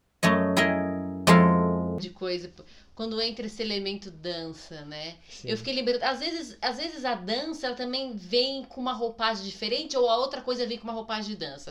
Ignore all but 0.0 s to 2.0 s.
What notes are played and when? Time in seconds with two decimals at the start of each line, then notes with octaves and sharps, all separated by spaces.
0.23 F#2 A3 C#5 D#5
0.57 E4 G#4 A#4 D#5 E5
1.27 F2 G#3 E4 A4 A#4 F5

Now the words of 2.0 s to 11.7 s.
de coisa, quando entra esse elemento dança, né? Sim. Eu fiquei lembrando, às vezes, às vezes a dança ela também vem com uma roupagem diferente ou a outra coisa vem com uma roupagem de dança.